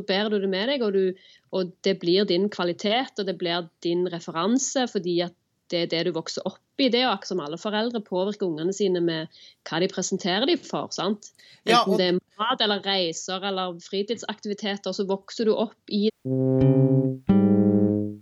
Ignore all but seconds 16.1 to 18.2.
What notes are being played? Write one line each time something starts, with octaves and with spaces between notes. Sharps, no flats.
C3
C#3
G#2 G3